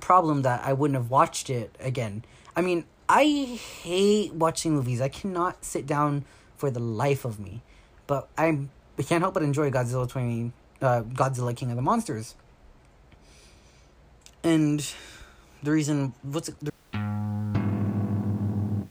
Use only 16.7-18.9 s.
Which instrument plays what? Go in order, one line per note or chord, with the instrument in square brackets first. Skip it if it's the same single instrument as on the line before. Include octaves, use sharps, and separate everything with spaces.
[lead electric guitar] G#2
[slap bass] G2 B2 E3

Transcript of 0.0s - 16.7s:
problem that I wouldn't have watched it again. I mean, I hate watching movies. I cannot sit down for the life of me. But I can't help but enjoy Godzilla 20, uh, Godzilla King of the Monsters. And the reason what's the